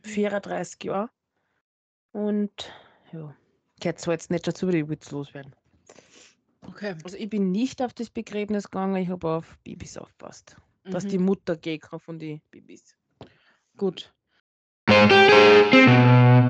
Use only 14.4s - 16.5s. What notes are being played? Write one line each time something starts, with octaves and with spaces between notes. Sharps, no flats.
G#2 C5
G4
G#4 C5
C4
B2